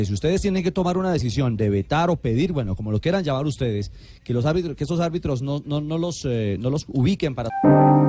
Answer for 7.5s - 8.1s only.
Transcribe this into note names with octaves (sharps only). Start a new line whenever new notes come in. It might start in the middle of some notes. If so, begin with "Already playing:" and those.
Already playing: G5
D3 G3 C4 D#4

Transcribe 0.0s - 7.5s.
si ustedes tienen que tomar una decisión de vetar o pedir, bueno, como lo quieran llamar ustedes, que los árbitros, que estos árbitros no, no, no los, eh, no los ubiquen para